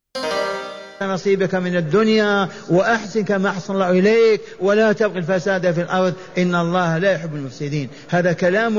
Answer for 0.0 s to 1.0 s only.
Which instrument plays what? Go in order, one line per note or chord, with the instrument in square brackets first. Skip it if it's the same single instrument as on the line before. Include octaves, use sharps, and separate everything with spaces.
[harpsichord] C4
D#3
G3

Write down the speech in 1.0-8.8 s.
نصيبك من الدنيا وأحسن كما أحسن الله إليك ولا تبغي الفساد في الأرض. إن الله لا يحب المفسدين. هذا كلام